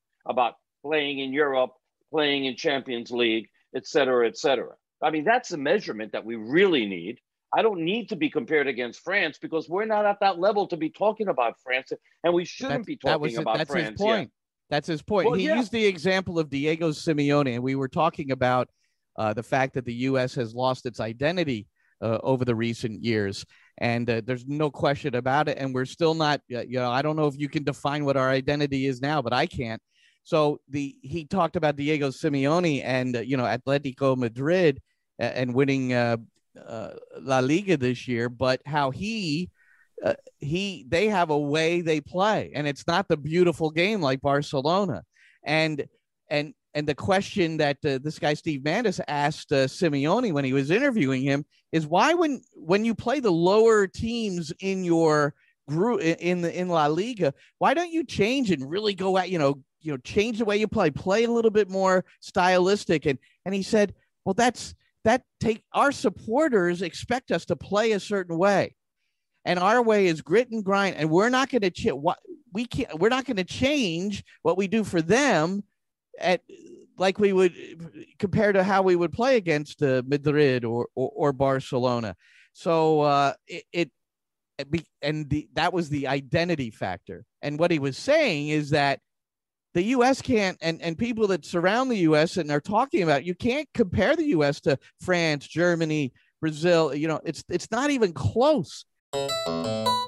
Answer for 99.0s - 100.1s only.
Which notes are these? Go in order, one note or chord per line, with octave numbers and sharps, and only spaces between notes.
C#3
E5
E2
A2
B4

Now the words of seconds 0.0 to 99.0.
about playing in Europe, playing in Champions League, et cetera, et cetera. I mean, that's the measurement that we really need. I don't need to be compared against France because we're not at that level to be talking about France, and we shouldn't That's- be that talking was about that's France. his point. That's his point. Well, he yeah. used the example of Diego Simeone, and we were talking about uh, the fact that the U.S. has lost its identity uh, over the recent years, and uh, there's no question about it. And we're still not, uh, you know, I don't know if you can define what our identity is now, but I can't. So the he talked about Diego Simeone and uh, you know Atletico Madrid uh, and winning uh, uh, La Liga this year, but how he uh, he they have a way they play and it's not the beautiful game like barcelona. And and and the question that uh, this guy steve mandis asked simeone when he was interviewing him is why when when you play the lower teams in your group in the in la liga why don't you change and really go at you know you know change the way you play play a little bit more stylistic. And and he said well that's that take our supporters expect us to play a certain way. And our way is grit and grind. And we're not going to ch- what we can't we're not going to change what we do for them at like we would compared to how we would play against uh, Madrid or, or or Barcelona. So uh it, it, and the, that was the identity factor. And what he was saying is that the US can't and and people that surround the US and are talking about you can't compare the US to France Germany Brazil you know it's it's not even close